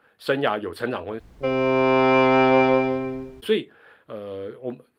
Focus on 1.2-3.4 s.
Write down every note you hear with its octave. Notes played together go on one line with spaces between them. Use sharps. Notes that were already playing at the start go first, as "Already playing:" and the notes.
C3 C4